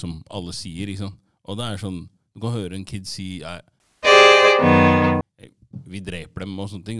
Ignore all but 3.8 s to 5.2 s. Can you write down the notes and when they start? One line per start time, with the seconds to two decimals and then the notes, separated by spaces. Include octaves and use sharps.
4.04 G4 G#4 C5 D5 D#5
4.59 F#2 D#3 B3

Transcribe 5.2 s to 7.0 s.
jeg- 'vi dreper dem', og sånne ting.